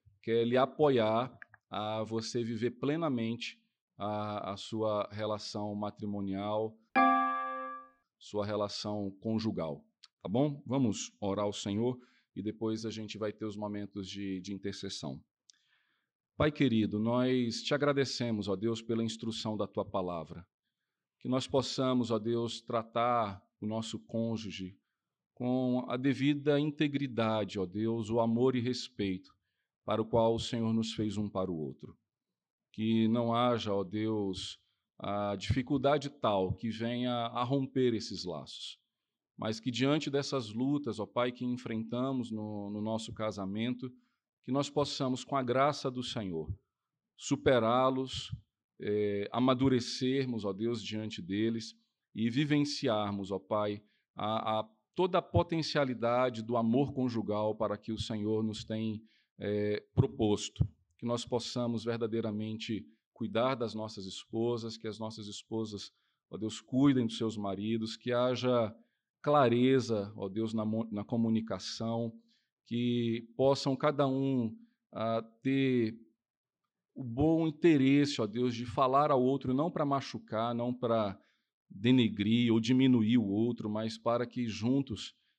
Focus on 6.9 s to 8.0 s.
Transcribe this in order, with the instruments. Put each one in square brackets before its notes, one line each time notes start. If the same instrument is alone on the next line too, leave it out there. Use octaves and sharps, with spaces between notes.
[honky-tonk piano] C4 [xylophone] F5 G5 [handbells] D6 G#6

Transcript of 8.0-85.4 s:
sua relação conjugal. Tá bom? Vamos orar ao Senhor e depois a gente vai ter os momentos de, de intercessão. Pai querido, nós te agradecemos, ó Deus, pela instrução da tua palavra. Que nós possamos, ó Deus, tratar o nosso cônjuge com a devida integridade, ó Deus, o amor e respeito para o qual o Senhor nos fez um para o outro. Que não haja, ó Deus, a dificuldade tal que venha a romper esses laços mas que diante dessas lutas, ó Pai, que enfrentamos no, no nosso casamento, que nós possamos, com a graça do Senhor, superá-los, é, amadurecermos, ó Deus, diante deles e vivenciarmos, ó Pai, a, a, toda a potencialidade do amor conjugal para que o Senhor nos tem é, proposto. Que nós possamos verdadeiramente cuidar das nossas esposas, que as nossas esposas, ó Deus, cuidem dos seus maridos, que haja clareza, ó Deus, na, na comunicação, que possam cada um ah, ter o bom interesse, ó Deus, de falar ao outro, não para machucar, não para denegrir ou diminuir o outro, mas para que juntos